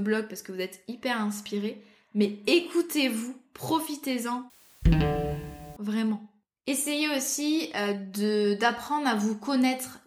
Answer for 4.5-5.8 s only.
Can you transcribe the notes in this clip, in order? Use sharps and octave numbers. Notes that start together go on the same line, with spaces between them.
E3
D#3
D3